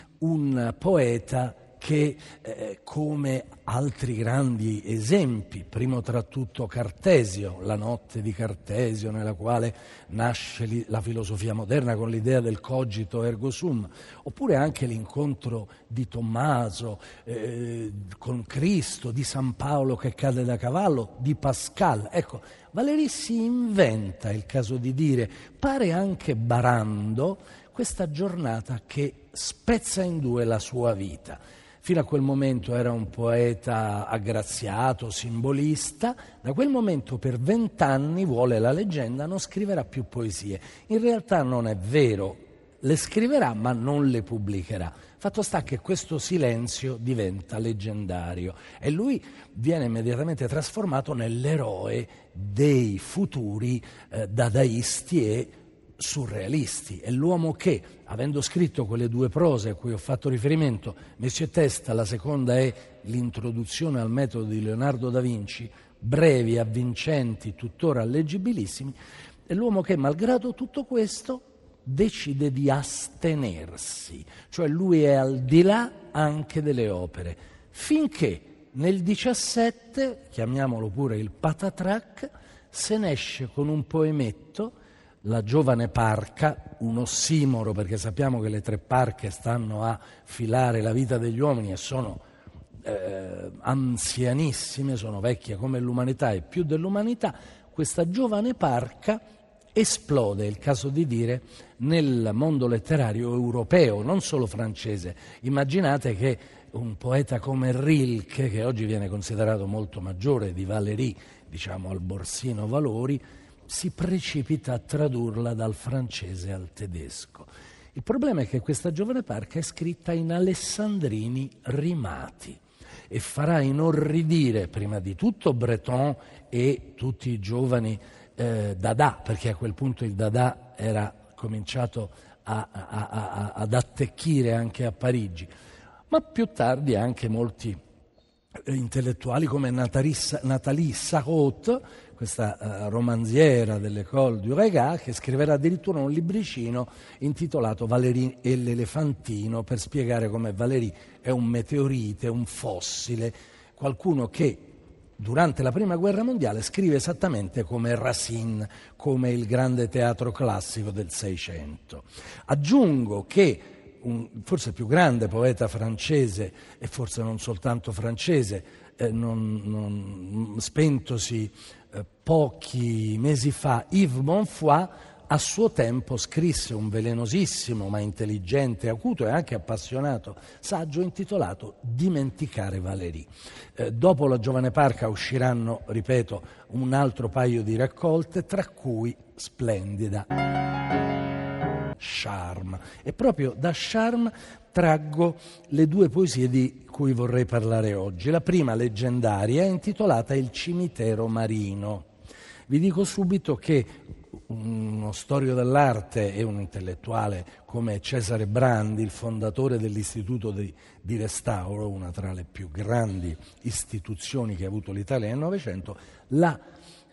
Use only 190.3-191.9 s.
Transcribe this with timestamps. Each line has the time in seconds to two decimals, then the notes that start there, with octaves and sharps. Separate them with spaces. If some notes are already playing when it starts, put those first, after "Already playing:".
Already playing: C#2 C#3 F#3 F#5
190.38 F5
190.55 F#5
190.74 G#5
190.90 F#2 C#3 G#3 F#5
191.09 F5
191.61 D#2 C#3 G#3 F#5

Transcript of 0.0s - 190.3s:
un poeta che eh, come altri grandi esempi, primo tra tutto Cartesio, la notte di Cartesio nella quale nasce la filosofia moderna con l'idea del cogito ergo sum, oppure anche l'incontro di Tommaso eh, con Cristo, di San Paolo che cade da cavallo, di Pascal. Ecco, Valéry si inventa, il caso di dire, pare anche barando, questa giornata che spezza in due la sua vita Fino a quel momento era un poeta aggraziato, simbolista, da quel momento per vent'anni, vuole la leggenda, non scriverà più poesie. In realtà non è vero, le scriverà ma non le pubblicherà. Fatto sta che questo silenzio diventa leggendario e lui viene immediatamente trasformato nell'eroe dei futuri eh, dadaisti e surrealisti. È l'uomo che, avendo scritto quelle due prose a cui ho fatto riferimento, Monsieur Testa, la seconda è l'introduzione al metodo di Leonardo da Vinci, brevi, avvincenti, tuttora leggibilissimi, è l'uomo che, malgrado tutto questo, decide di astenersi, cioè lui è al di là anche delle opere, finché nel 17, chiamiamolo pure il patatrac, se ne esce con un poemetto la giovane parca, un ossimoro perché sappiamo che le tre parche stanno a filare la vita degli uomini e sono eh, anzianissime, sono vecchie come l'umanità e più dell'umanità, questa giovane parca esplode, è il caso di dire, nel mondo letterario europeo, non solo francese. Immaginate che un poeta come Rilke, che oggi viene considerato molto maggiore di Valéry, diciamo al Borsino Valori, si precipita a tradurla dal francese al tedesco. Il problema è che questa giovane parca è scritta in alessandrini rimati e farà inorridire prima di tutto Breton e tutti i giovani eh, Dada, perché a quel punto il Dada era cominciato a, a, a, ad attecchire anche a Parigi, ma più tardi anche molti intellettuali come Nathalie Sarraute, questa uh, romanziera dell'École du Regard, che scriverà addirittura un libricino intitolato Valérie e l'elefantino per spiegare come Valérie è un meteorite, un fossile, qualcuno che durante la prima guerra mondiale scrive esattamente come Racine, come il grande teatro classico del Seicento. Aggiungo che un, forse il più grande poeta francese, e forse non soltanto francese, eh, non, non, spentosi eh, pochi mesi fa, Yves Bonfoy, a suo tempo scrisse un velenosissimo ma intelligente, acuto e anche appassionato saggio intitolato Dimenticare Valérie. Eh, dopo la giovane parca usciranno, ripeto, un altro paio di raccolte, tra cui splendida